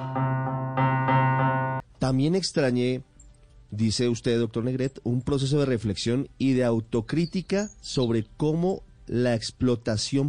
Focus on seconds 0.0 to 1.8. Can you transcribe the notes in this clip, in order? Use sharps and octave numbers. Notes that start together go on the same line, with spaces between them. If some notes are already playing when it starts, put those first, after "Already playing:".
Already playing: C3
C3
C3
C3
C3
C3